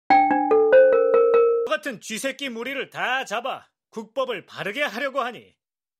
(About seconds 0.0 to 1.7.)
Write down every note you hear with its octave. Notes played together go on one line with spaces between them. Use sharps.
D4 G5
D4
A4
C5
A#4
A#4
A#4